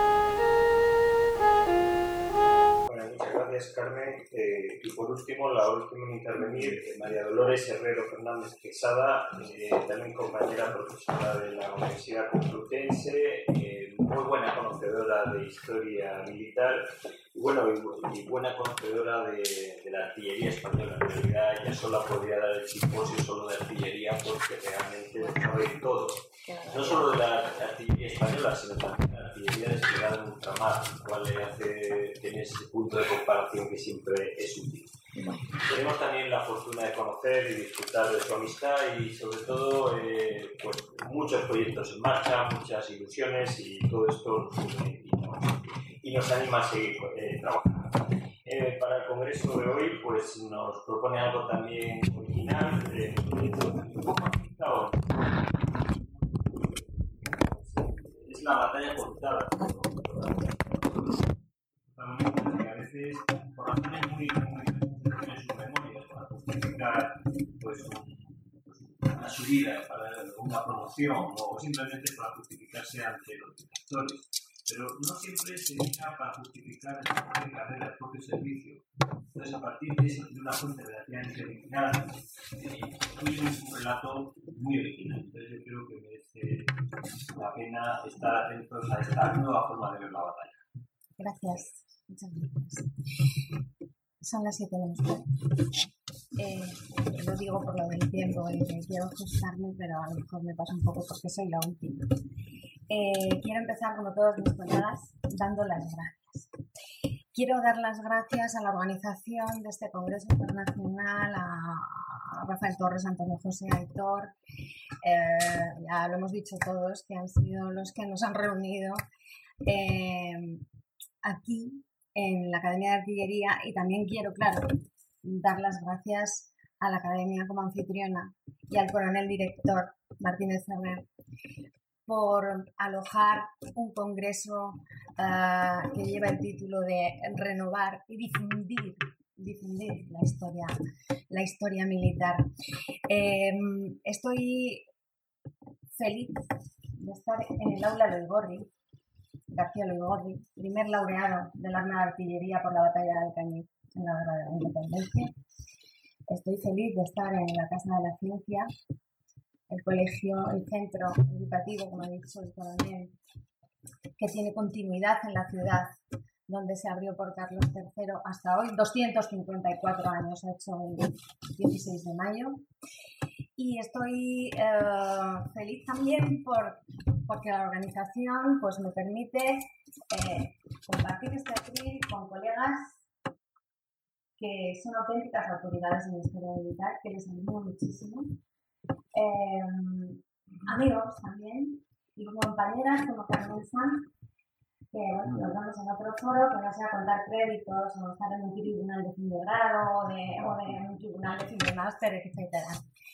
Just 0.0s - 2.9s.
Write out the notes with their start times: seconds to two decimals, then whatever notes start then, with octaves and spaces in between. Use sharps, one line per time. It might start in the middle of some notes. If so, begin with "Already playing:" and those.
Already playing: G#4
0.42 A#4
1.38 G#4
1.70 F4
2.33 G#4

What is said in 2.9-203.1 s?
gracias, Carmen. Eh, y por último, la última en intervenir, eh, María Dolores Herrero Fernández Quesada, eh, también compañera profesora de la Universidad Complutense, muy buena conocedora de historia militar y, bueno, y, buena conocedora de, la artillería española. En realidad ella solo podría dar el simposio solo de artillería porque realmente sabe todo. No solo de la artillería española, sino también de la artillería desplegada en ultramar, lo cual le hace tener ese punto de comparación que siempre es útil. Tenemos también la fortuna de conocer y disfrutar de su amistad y sobre todo eh, pues, muchos proyectos en marcha, muchas ilusiones y todo esto y nos, anima a seguir eh, trabajando. Eh, para el congreso de hoy pues nos propone algo también original, un poco Es la batalla contada veces por razones muy, muy en sus memorias para justificar pues, una subida, para una promoción o simplemente para justificarse ante los directores. Pero no siempre se deja para justificar el propio carrera, el propio servicio. Entonces, a partir de, eso, de una fuente relativamente original, eh, un relato muy original. Entonces, yo creo que merece la pena estar atentos a esta nueva forma de ver la batalla. Gracias. Muchas gracias. Son las 7 de la eh, lo digo por lo del tiempo, eh, quiero ajustarme, pero a lo mejor me pasa un poco porque soy la última. Eh, quiero empezar, como todos mis colegas, dando las gracias. Quiero dar las gracias a la organización de este Congreso Internacional, a Rafael Torres, Antonio José Aitor, eh, ya lo hemos dicho todos, que han sido los que nos han reunido aquí en la Academia de Artillería y también quiero, claro, dar las gracias a la Academia como anfitriona y al coronel director Martínez Ferrer por alojar un congreso ah, que lleva el título de renovar y difundir la historia militar. Em, estoy feliz de estar en el aula de Gorri García Loigorri, primer laureado del arma de artillería por la batalla de Alcañiz en la guerra de la independencia. Estoy feliz de estar en la Casa de la Ciencia, el colegio, el centro educativo, como ha dicho el coronel, que tiene continuidad en la ciudad donde se abrió por Carlos III hasta hoy, 254 años, ha hecho el 16 de mayo. Y estoy eh, feliz también por, porque la organización pues, me permite eh, compartir este atril con colegas que son auténticas autoridades en la historia militar, que les animo muchísimo. Eh, amigos también, y compañeras como Carmen San, que bueno, nos vemos en otro foro, que no sea contar créditos o estar en un tribunal de fin de grado o de, o de un tribunal de fin de máster, etc.